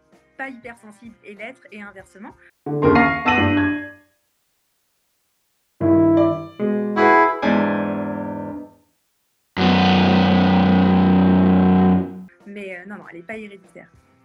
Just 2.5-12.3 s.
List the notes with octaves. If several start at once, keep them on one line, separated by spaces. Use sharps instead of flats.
D3
D#2 C#3 A#4 C6
F5 C#6 A#6 C7 D#7
B3 A5 E6 A#6 D#7 F#7
G2
G#6
G2 D#3 E4
D5
B2 G#3
E4 F#4 G#4 B4
E2 G#2 D4 C5 D5 G#5
F#2 B3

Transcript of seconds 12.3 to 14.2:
mais euh, non, non, elle n'est pas héréditaire.